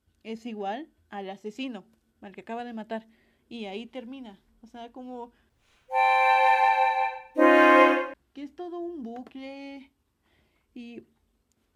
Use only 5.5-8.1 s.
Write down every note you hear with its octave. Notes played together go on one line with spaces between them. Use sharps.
C5 G5 A5
C#4 D#4 F4 C5